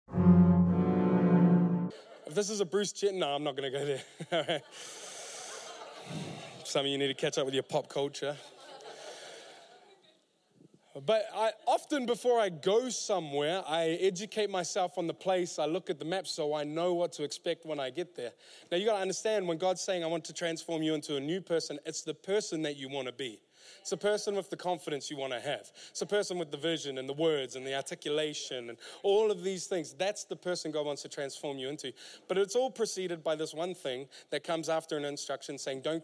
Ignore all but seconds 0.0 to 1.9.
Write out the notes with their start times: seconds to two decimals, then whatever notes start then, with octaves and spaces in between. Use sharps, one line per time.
0.11 F#2 C#3 F3
0.66 B2 D3 F3 F#3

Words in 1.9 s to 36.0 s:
If this is a Bruce Jet, no, I'm not going to go there. Some of you need to catch up with your pop culture. But I, often before I go somewhere, I educate myself on the place. I look at the map so I know what to expect when I get there. Now, you got to understand when God's saying, I want to transform you into a new person, it's the person that you want to be. It's a person with the confidence you want to have. It's a person with the vision and the words and the articulation and all of these things. That's the person God wants to transform you into. But it's all preceded by this one thing that comes after an instruction saying, don't